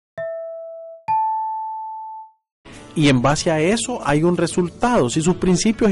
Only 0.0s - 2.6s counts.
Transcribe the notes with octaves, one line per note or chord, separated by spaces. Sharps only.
E5
A5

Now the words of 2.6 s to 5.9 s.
Y en base a eso hay un resultado. Si sus principios